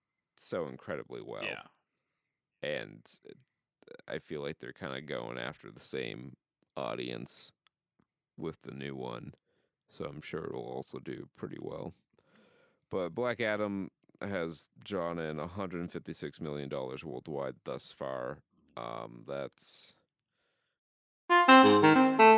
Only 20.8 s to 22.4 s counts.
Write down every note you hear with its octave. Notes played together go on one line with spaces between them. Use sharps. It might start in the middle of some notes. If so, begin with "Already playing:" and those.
F4
C4
G#2
D#3
C4
A3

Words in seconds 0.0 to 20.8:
so incredibly well, yeah, and I feel like they're kind of going after the same audience with the new one, so I'm sure it'll also do pretty well. But Black Adam has drawn in 156 million dollars worldwide thus far. Um, that's